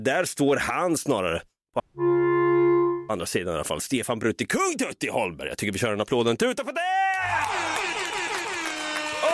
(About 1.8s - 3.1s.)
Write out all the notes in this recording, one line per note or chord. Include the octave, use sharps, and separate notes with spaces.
C#3 F4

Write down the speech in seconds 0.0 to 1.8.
där står han snarare. På